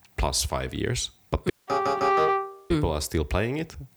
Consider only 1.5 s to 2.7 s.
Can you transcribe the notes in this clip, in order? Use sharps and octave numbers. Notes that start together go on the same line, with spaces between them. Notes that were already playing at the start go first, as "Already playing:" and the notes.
C#3 G4
C#3
C#3 G4
D#3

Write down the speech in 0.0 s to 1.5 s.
plus five years, but hmm.